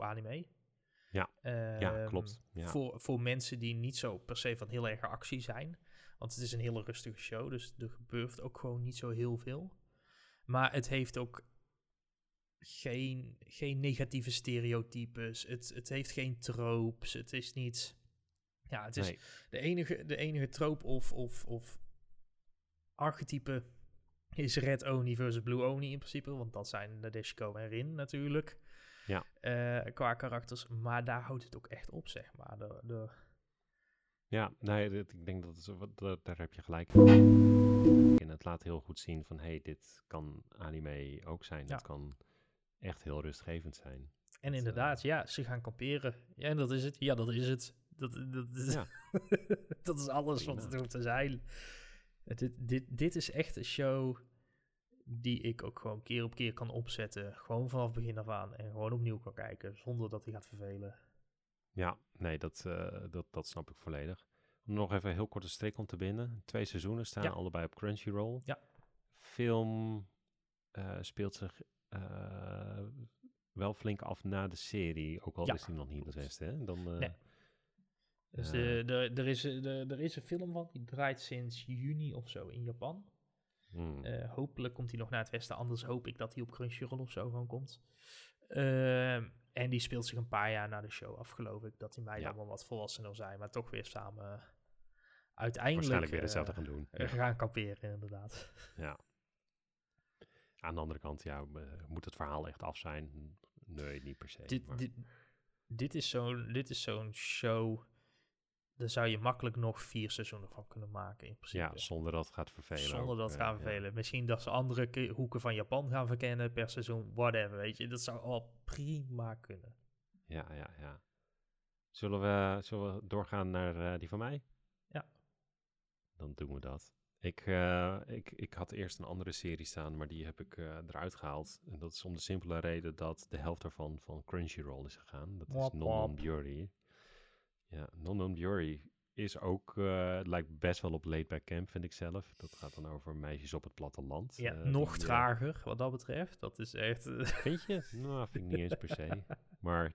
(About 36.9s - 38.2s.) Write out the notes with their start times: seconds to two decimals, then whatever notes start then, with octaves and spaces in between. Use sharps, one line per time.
36.95 G#2 B3 D#4 B4
37.85 B3 D#4 B4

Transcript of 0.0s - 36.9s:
anime. Ja, ja Ehm, klopt. Ja. Voor, voor mensen die niet zo per se van heel erg actie zijn. Want het is een hele rustige show, dus er gebeurt ook gewoon niet zo heel veel. Maar het heeft ook geen, geen negatieve stereotypes. Het, het heeft geen tropes. Het is niet. Ja, het is Nee. de enige, de enige trope of, of, of archetype is Red Oni versus Blue Oni in principe. Want dat zijn Nadeshiko en Rin natuurlijk. Ja. Eh, qua karakters. Maar daar houdt het ook echt op, zeg maar. De, de, Ja, nee, dit- ik denk dat, het, dat daar heb je gelijk